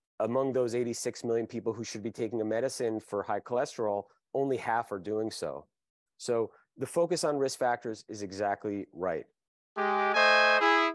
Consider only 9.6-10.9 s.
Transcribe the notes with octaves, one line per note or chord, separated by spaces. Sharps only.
G#3 G4
A3 C5 D#5 G#5
E4 G#4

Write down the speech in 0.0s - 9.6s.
Among those 86 million people who should be taking a medicine for high cholesterol, only half are doing so. So the focus on risk factors is exactly right.